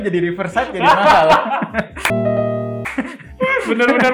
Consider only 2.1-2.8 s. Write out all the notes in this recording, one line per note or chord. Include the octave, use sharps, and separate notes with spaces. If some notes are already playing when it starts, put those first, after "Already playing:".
Already playing: A#2 G3 E5
D#5
D#5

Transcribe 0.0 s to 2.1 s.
jadi riverside jadi mahal.